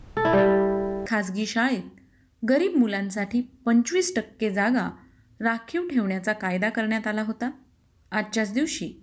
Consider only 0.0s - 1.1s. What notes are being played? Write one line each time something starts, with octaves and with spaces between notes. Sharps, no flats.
A4
E4
G3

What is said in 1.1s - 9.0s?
खाजगी शाळेत गरीब मुलांसाठी पंचवीस टक्के जागा राखीव ठेवण्याचा कायदा करण्यात आला होता. आजच्याच दिवशी